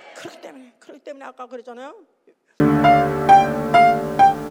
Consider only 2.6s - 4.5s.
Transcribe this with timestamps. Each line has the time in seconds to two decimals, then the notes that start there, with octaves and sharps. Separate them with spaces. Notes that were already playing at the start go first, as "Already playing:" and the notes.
Already playing: D#2 D3 A3 D4
2.84 F5
3.29 G5
3.74 F5
4.19 G5